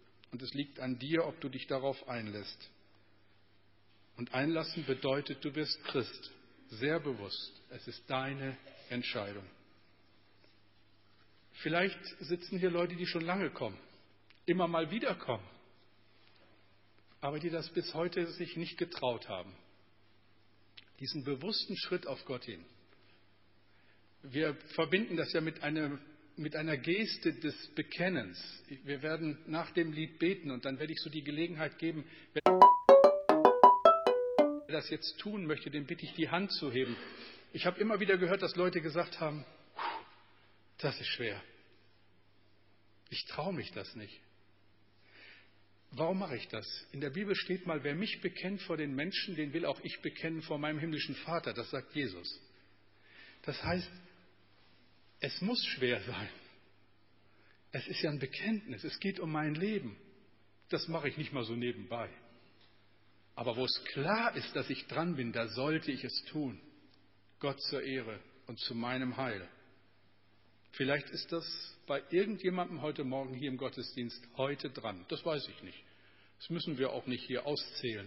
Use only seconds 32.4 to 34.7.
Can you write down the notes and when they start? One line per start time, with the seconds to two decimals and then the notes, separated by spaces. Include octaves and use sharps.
32.46 F#3
32.62 B5
32.89 C#5
33.04 D5
33.29 D#3
33.45 B4
33.63 B5
33.85 E5
34.07 B4
34.38 D4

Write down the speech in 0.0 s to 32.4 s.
Und es liegt an dir, ob du dich darauf einlässt. Und einlassen bedeutet, du wirst Christ. Sehr bewusst. Es ist deine Entscheidung. Vielleicht sitzen hier Leute, die schon lange kommen, immer mal wieder kommen, aber die das bis heute sich nicht getraut haben. Diesen bewussten Schritt auf Gott hin. Wir verbinden das ja mit einem mit einer Geste des Bekennens. Wir werden nach dem Lied beten und dann werde ich so die Gelegenheit geben, wer